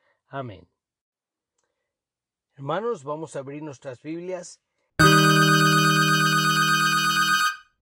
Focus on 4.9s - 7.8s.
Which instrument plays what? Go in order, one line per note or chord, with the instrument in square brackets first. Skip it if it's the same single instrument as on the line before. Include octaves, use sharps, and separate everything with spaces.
[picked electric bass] D#3 G3 [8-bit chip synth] D#6 F#6 G6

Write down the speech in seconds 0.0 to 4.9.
Amén. Hermanos, vamos a abrir nuestras Biblias